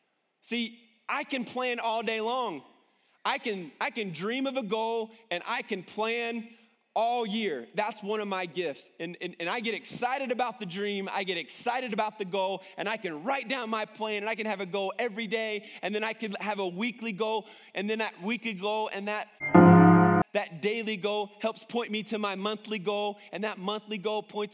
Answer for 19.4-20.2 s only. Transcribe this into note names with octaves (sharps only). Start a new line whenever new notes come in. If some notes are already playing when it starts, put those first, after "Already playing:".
Already playing: C7
G#2 F3